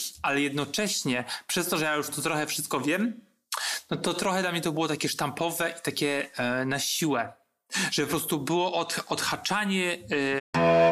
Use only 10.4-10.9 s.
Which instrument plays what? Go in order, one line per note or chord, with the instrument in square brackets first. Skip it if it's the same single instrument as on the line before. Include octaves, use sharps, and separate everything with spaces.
[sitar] E2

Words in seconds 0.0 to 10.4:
ale jednocześnie przez to, że ja już to trochę wszystko wiem, no to trochę dla mnie to było takie sztampowe i takie e, na siłę. Że po prostu było od, odhaczanie